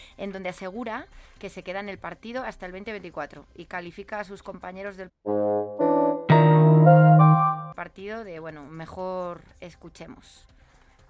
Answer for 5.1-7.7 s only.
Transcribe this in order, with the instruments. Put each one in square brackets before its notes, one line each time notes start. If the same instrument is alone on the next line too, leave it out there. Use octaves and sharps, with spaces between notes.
[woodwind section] G#2
E3 C#4 D4
[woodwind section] A#2 D4 E4 [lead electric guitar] D#3 A#5
[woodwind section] C5 F5
G5 C6 D6